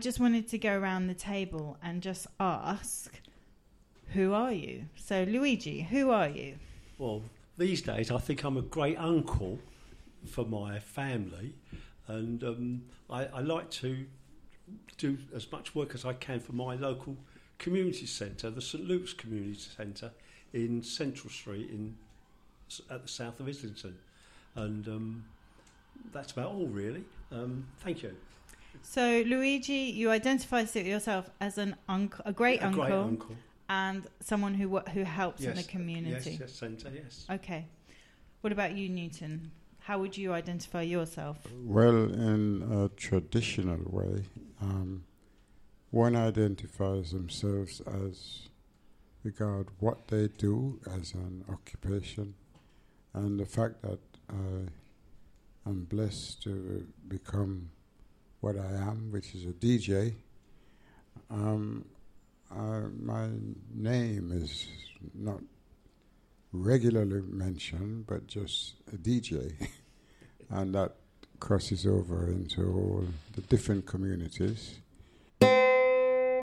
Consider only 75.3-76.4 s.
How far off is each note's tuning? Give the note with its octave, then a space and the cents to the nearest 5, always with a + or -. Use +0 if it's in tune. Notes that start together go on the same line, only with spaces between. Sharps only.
C4 -35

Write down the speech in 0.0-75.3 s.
just wanted to go around the table and just ask, who are you? So, Luigi, who are you? Well, these days I think I'm a great uncle for my family, and um, I, I, like to do as much work as I can for my local community centre, the St Luke's Community Centre in Central Street in at the south of Islington, and um, that's about all really. Um, thank you. So, Luigi, you identify yourself as an uncle, a great, a uncle, great uncle, and someone who who helps yes, in the community. Yes, yes, centre, yes. Okay. What about you, Newton? How would you identify yourself? Well, in a traditional way, um, one identifies themselves as regard what they do as an occupation, and the fact that I am blessed to become what I am, which is a DJ. Um, uh, my name is not regularly mentioned, but just a DJ, and that crosses over into all the different communities.